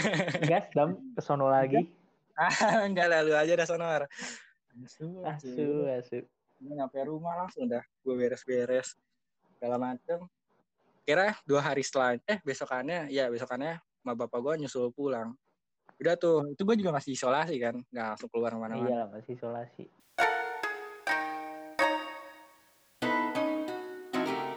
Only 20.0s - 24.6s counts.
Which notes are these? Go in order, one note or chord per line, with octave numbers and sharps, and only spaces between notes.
A4 A#4 F5 F#5
G#4
D#3 D#4 G5
D#4 C#5 G5 A#5
B3 D#4 E4 A4 B4 C5
C#4 D#4
F#4
F3 C4 D#4 E4 F#4
C#3 A3 G4 A#4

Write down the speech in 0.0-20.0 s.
gas dam ke sono lagi Ah, enggak lah lu aja dah sonor. Asu, asu asu Gue nyampe rumah langsung dah gue beres-beres segala macem. Kira dua hari setelah eh besokannya ya besokannya sama bapak gue nyusul pulang. Udah tuh itu gue juga masih isolasi kan nggak langsung keluar ke mana-mana. iya masih isolasi